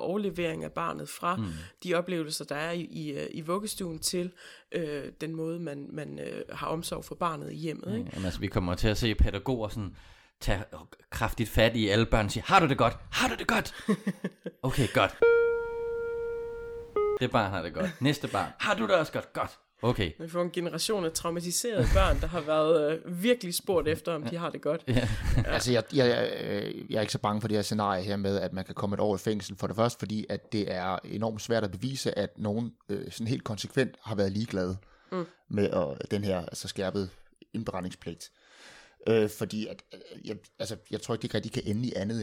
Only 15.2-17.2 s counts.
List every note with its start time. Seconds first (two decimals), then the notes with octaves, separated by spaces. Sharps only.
15.22 A#4
16.96 G#4